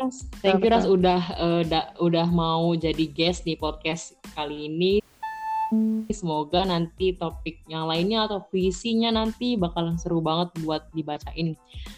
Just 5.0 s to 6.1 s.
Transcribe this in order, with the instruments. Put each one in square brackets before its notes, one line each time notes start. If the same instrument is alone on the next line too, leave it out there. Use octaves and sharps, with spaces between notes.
[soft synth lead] A5
A3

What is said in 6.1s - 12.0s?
Semoga nanti topik yang lainnya atau puisinya nanti bakalan seru banget buat dibacain.